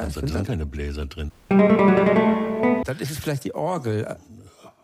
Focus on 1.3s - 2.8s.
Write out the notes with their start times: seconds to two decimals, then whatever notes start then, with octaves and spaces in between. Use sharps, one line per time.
1.51 G3
1.59 G#3
1.70 A3
1.79 G3
1.88 F#3
1.97 G3
2.06 G#3
2.16 A3
2.63 B3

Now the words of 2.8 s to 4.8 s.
Dann ist es vielleicht die Orgel.